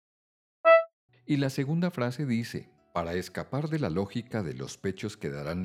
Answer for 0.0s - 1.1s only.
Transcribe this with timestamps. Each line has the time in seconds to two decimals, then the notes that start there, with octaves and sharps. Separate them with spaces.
0.66 E5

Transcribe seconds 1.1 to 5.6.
Y la segunda frase dice, para escapar de la lógica de los pechos que darán